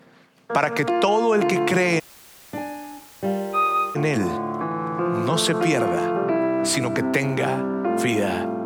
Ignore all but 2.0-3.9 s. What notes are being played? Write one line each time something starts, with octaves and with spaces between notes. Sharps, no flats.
D4 G#5
G3 F4 A#4
D#6